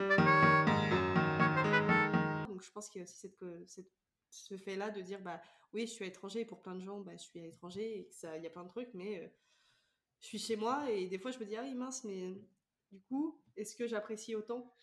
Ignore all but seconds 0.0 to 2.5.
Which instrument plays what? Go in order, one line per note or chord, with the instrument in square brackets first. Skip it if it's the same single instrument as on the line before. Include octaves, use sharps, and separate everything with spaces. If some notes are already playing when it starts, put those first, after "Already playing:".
Already playing: [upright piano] G3
[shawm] D5
[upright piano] D#3
[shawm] C#5
[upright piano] D#3
G#2
F#2
D#3
[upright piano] D#3 [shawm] C#5
[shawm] C5
[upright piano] G#3
[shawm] B4
[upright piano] D#3 [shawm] A4
[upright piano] D#3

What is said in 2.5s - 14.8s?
Donc je pense qu'il y a aussi cette, cette ce fait-là de dire bah oui je suis à l'étranger et pour plein de gens bah je suis à l'étranger et ça il y a plein de trucs mais euh, je suis chez moi et des fois je me dis ah oui mince mais du coup est-ce que j'apprécie autant?